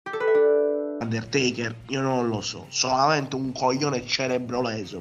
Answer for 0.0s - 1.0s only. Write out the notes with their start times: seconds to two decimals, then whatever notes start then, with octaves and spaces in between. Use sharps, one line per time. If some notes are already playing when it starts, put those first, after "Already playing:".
0.06 G4
0.13 A4
0.20 B4
0.27 E5
0.34 D4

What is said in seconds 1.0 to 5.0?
Undertaker? Io non lo so. Solamente un coglione cerebroleso